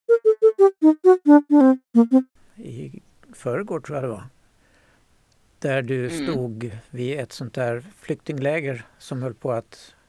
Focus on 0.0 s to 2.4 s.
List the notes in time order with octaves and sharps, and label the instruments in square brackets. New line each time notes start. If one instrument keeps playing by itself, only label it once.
[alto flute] A#4
A4
A4
G4
D#4
F#4
D4
D4
C4
A#3
C4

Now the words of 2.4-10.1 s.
i förrgår tror jag det var. Där du Mm. stod vid ett sånt där flyktingläger som höll på att